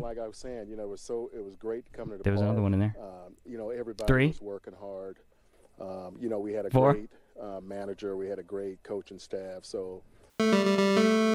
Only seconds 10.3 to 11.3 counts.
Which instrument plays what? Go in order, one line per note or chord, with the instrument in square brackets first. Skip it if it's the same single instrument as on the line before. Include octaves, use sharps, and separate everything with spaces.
[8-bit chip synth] A3
G3
G3
G3
A3